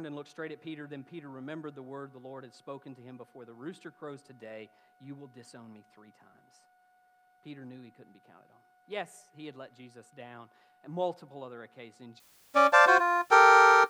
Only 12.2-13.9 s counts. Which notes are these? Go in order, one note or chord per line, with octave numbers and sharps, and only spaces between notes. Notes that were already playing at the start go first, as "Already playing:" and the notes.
C#4 D5
C5 D5 F5 A5
F4 F#4 C5
F4
G4 A4 A#4 G5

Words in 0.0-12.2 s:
and looked straight at Peter. Then Peter remembered the word the Lord had spoken to him before the rooster crows today, you will disown me three times. Peter knew he couldn't be counted on. Yes, he had let Jesus down on multiple other occasions.